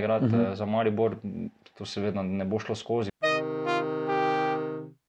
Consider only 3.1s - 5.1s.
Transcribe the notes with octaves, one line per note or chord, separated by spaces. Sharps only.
C3 D#3 D#5
F4
G4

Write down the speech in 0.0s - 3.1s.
igrati uh -huh. za Maribor, to seveda ne bo šlo skozi.